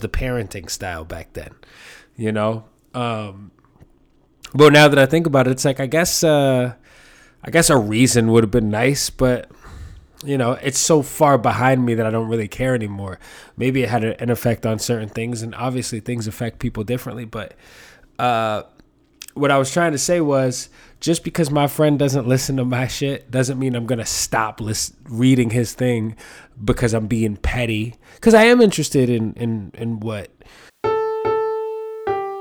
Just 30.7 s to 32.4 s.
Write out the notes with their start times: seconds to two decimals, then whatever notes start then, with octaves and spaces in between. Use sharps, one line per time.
30.84 A4
31.25 A4
32.07 G4